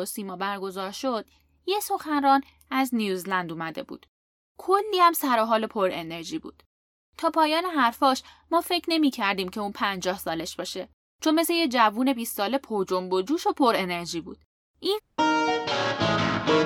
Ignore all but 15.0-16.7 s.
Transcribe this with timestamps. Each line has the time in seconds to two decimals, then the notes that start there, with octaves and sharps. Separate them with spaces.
15.19 D#4 A#4
15.48 F#5
15.67 G3 C#4
16.01 A1 G#3
16.18 F2 G#2
16.47 E3 D#4 E4 A#4 C#6